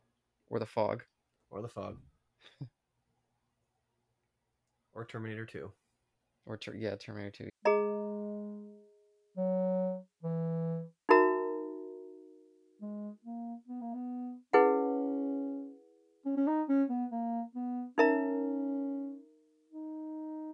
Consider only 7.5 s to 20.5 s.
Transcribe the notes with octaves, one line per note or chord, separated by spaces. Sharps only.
G#3 G#4 D#5 A#5
F#3
E3
D#4 F#4 A#4 E5 A#5
G#3
A#3
B3
A#3
B3
C#4 E4 G#4 B4 F#5
C#4
C#4
D#4
C#4
B3
A#3
B3
C#4 D#4 A#4 E5 A#5
D#4